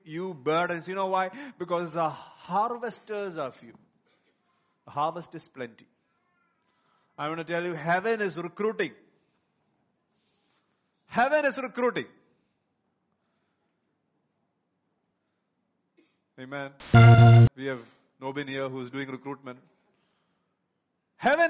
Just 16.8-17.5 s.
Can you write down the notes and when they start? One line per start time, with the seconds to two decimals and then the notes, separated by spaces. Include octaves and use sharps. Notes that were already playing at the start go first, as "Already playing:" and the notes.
16.94 A#2 F5
17.18 A#2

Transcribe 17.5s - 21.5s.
We have Nobin here who's doing recruitment. Heaven